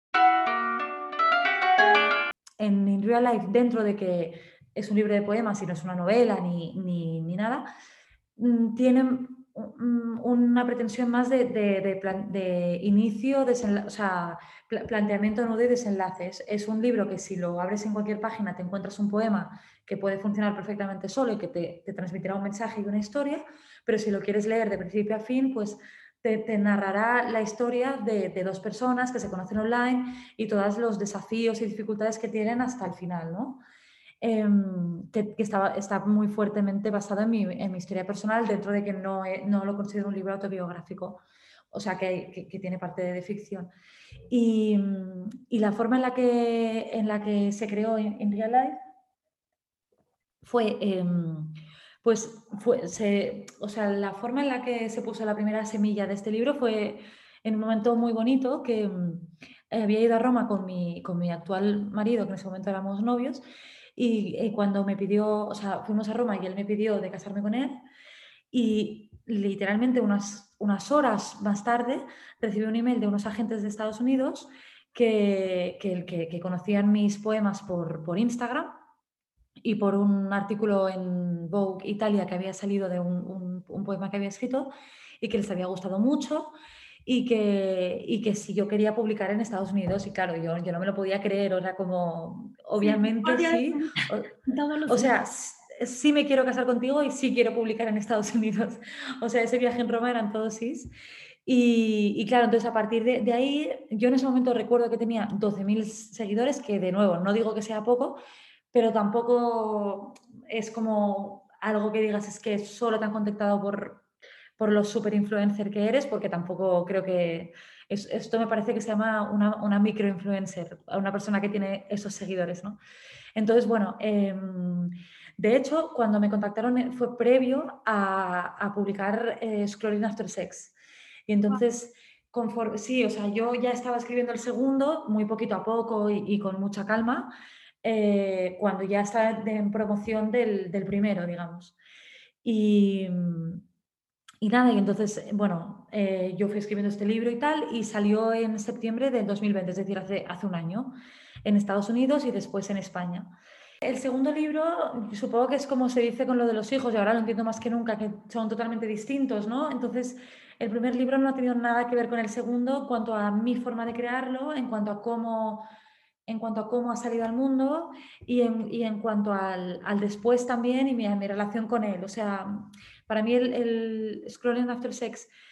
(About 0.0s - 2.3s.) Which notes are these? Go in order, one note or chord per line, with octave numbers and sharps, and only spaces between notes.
E4 F#4 F#5
A#3
D4
D4
E5
F5
F#4 G4 F#5
F#4 F#5
A3 G#4 G#5
D4 D5
F4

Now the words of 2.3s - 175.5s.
en In Real Life, dentro de que es un libro de poemas y no es una novela ni, ni, ni nada, mm, tienen una pretensión más de, de, inicio, o sea, planteamiento nudo y desenlaces. Es un libro que si lo abres en cualquier página te encuentras un poema que puede funcionar perfectamente solo y que te, te transmitirá un mensaje y una historia, pero si lo quieres leer de principio a fin, pues te, te narrará la historia de, dos personas que se conocen online y todos los desafíos y dificultades que tienen hasta el final, ¿no? Em, que, estaba, está muy fuertemente basado en mi, en mi, historia personal, dentro de que no, no lo considero un libro autobiográfico, o sea, que, que, tiene parte de, ficción. Y, y, la forma en la que, en la que se creó en, Real Life fue, em, pues, fue se, o sea, la forma en la que se puso la primera semilla de este libro fue en un momento muy bonito que em, había ido a Roma con mi, con mi actual marido, que en ese momento éramos novios, y eh, cuando me pidió, o sea, fuimos a Roma y él me pidió de casarme con él y literalmente unas, unas horas más tarde recibí un email de unos agentes de Estados Unidos que, que, conocían mis poemas por, por, Instagram y por un artículo en Vogue Italia que había salido de un, un poema que había escrito y que les había gustado mucho y que, y que si yo quería publicar en Estados Unidos, y claro, yo, yo no me lo podía creer, era como, obviamente sí, o, sea, sí me quiero casar contigo y sí quiero publicar en Estados Unidos. O sea, ese viaje en Roma eran todos sí. Y, y, claro, entonces a partir de, de, ahí, yo en ese momento recuerdo que tenía 12.000 seguidores, que de nuevo, no digo que sea poco, pero tampoco es como algo que digas es que solo te han contactado por, por lo super influencer que eres, porque tampoco creo que esto me parece que se llama una, una micro influencer, una persona que tiene esos seguidores, ¿no? Entonces, bueno, em, de hecho, cuando me contactaron eh, fue previo a, publicar eh, After Sex. Y entonces, sí, o sea, yo ya estaba escribiendo el segundo, muy poquito a poco y, con mucha calma, eh, cuando ya estaba en promoción del, del primero, digamos. Y, y nada, y entonces, bueno, eh, yo fui escribiendo este libro y tal, y salió en septiembre del 2020, es decir, hace, hace un año, en Estados Unidos y después en España. El segundo libro, supongo que es como se dice con lo de los hijos, y ahora lo entiendo más que nunca, que son totalmente distintos, ¿no? Entonces, el primer libro no ha tenido nada que ver con el segundo en cuanto a mi forma de crearlo, en cuanto a cómo en cuanto a cómo ha salido al mundo y en, y en cuanto al, al, después también y mi, mi, relación con él. O sea, para mí el, Scrolling After Sex